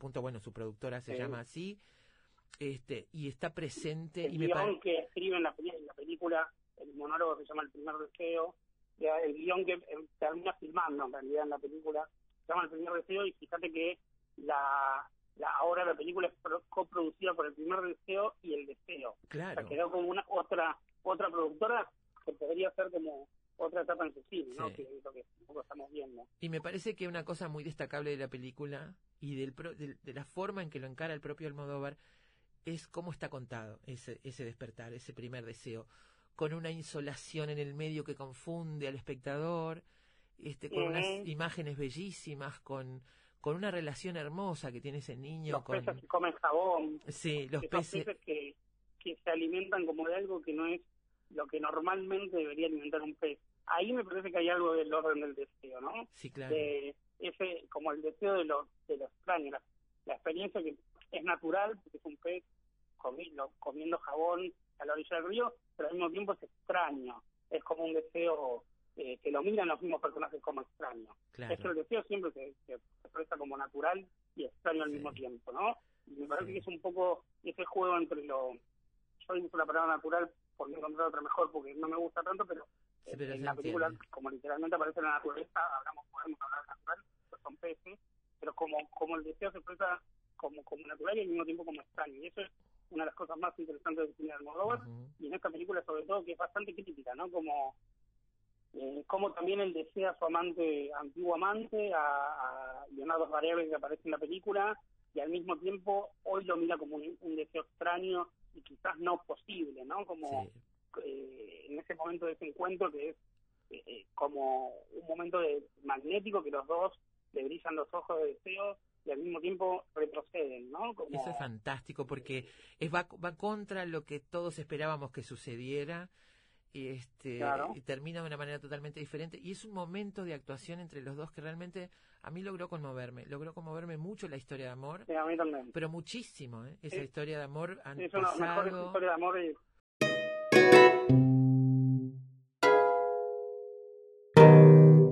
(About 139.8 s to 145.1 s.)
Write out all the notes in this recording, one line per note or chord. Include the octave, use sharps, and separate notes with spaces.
D#5
F#4 B4 C#5
F#4 A4 E5 B5
C3
G#4 B4 F5
B2 D#3 F#3 G4 A#4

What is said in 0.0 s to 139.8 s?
punto, bueno, su productora se Sí. llama así, este, y está presente, el y me guion que escribe en la, en la película, el monólogo que se llama El primer deseo, el guion que eh, termina filmando en realidad en la película, se llama El primer deseo y fíjate que la, la ahora la película es pro- coproducida por El primer deseo y El deseo. O Claro. sea, quedó como una otra otra productora que podría ser como otra etapa en su cine, ¿no? Sí. Que es lo que poco estamos viendo. Y me parece que una cosa muy destacable de la película y del pro- del- de, la forma en que lo encara el propio Almodóvar es cómo está contado ese, ese despertar, ese primer deseo, con una insolación en el medio que confunde al espectador, este, con unas imágenes bellísimas, con, con una relación hermosa que tiene ese niño Los con peces que comen jabón, sí, los peces, peces que, que se alimentan como de algo que no es lo que normalmente debería alimentar un pez. Ahí me parece que hay algo del orden del deseo, ¿no? sí, claro. De ese, como el deseo de lo, de lo extraño, la, la experiencia que es natural, porque es un pez comiendo, comiendo jabón a la orilla del río, pero al mismo tiempo es extraño. Es como un deseo eh, que lo miran los mismos personajes como extraño. Claro. Es que el deseo siempre se, se expresa como natural y extraño al Sí. mismo tiempo, ¿no? Y me parece Sí. que es un poco ese juego entre lo... Yo uso la palabra natural por no encontrar otra mejor porque no me gusta tanto, pero, Sí, en- pero en se la película, como literalmente aparece la naturaleza, hablamos, podemos hablar de natural, pues son peces, pero como, como el deseo se expresa como, como natural y al mismo tiempo como extraño. Y eso es una de las cosas más interesantes del cine de Almodóvar, y en esta película sobre todo que es bastante crítica, ¿no? Como, eh, como también él desea a su amante, antiguo amante, a, a Leonardo Variables que aparece en la película, y al mismo tiempo hoy lo mira como un, un deseo extraño y quizás no posible, ¿no? Como Sí. eh, en ese momento de ese encuentro que es eh, eh, como un momento de magnético que los dos le brillan los ojos de deseo y al mismo tiempo retroceden, ¿no? Como, Eso es fantástico porque es, va, va contra lo que todos esperábamos que sucediera y este Claro. y termina de una manera totalmente diferente y es un momento de actuación entre los dos que realmente a mí logró conmoverme logró conmoverme mucho la historia de amor sí, a mí también. pero muchísimo ¿eh? esa Es- historia de amor han es una pasado historias de amor de,